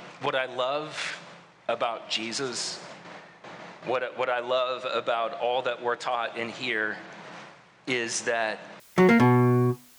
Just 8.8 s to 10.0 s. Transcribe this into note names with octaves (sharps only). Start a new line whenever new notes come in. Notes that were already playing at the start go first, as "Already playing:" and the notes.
F#3
A#3
B2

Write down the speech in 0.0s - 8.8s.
what I love about Jesus, what, what I love about all that we're taught in here, is that